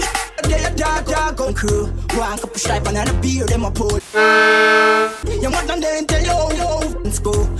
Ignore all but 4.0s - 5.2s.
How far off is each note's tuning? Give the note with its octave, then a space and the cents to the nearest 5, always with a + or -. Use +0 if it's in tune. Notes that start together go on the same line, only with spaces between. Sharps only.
A3 +0 D#4 +0 A4 -30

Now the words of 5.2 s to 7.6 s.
You want them then tell you, yo, in school.